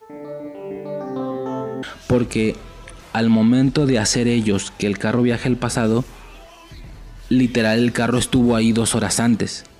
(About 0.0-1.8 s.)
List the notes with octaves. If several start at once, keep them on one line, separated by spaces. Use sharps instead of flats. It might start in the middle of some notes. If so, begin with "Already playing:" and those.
Already playing: A4
D3
D4
D3
G3
D3
D4
C3 G4
C4
C3
A3 A4
C3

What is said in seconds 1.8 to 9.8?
porque al momento de hacer ellos que el carro viaje al pasado, literal el carro estuvo ahí dos horas antes